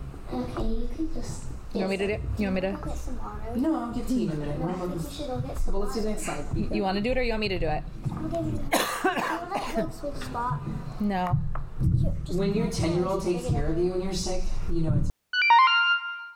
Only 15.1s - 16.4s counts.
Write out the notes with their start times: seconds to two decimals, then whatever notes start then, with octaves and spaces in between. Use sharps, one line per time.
15.33 F#6
15.42 D7
15.50 A#5
15.59 C6
15.67 F6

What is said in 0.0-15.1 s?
Okay, you can just. You want me to do? It? You want me to? Go get some water. No, I'll get tea in a minute. No, I Well, think you should go get some let's do the water. next slide. You, you want to do it or you want me to do it? I'll give you. Do you want to like switch spot? No. Here, just When your ten-year-old takes care of you when you're sick, you know it's